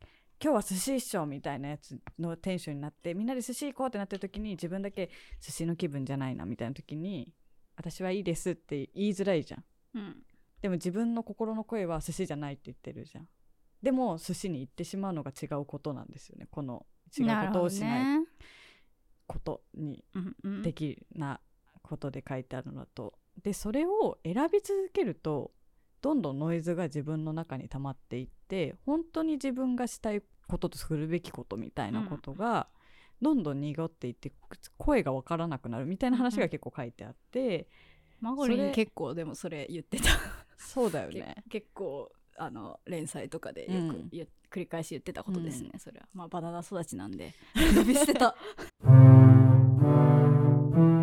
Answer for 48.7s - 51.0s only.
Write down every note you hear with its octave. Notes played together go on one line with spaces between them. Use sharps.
A2 C3
B2 D3
E3